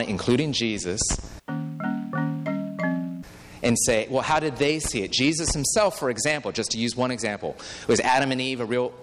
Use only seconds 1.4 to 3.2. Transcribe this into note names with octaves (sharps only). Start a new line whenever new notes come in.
D#3 A#3 C#4
G3 A#3 C#4
D#3 A#3 C#4
G3 C#4 D#5
F3 C4 D#5